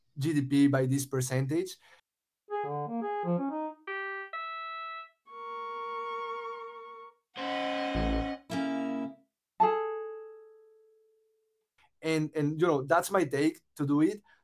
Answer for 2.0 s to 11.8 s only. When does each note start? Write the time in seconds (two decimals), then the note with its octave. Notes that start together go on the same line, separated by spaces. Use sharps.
2.51 G#4
2.66 D3
2.88 A#3
3.02 G#4
3.25 F3
3.38 C#4
3.50 D#4
3.87 G4
4.33 E5
5.31 A#4 C#6
7.37 C#4 C5 D#5 F#5
7.95 A1
8.50 C#3 A#3 E4
9.60 G#4 A4 A5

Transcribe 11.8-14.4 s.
And, and you know that's my take to do it.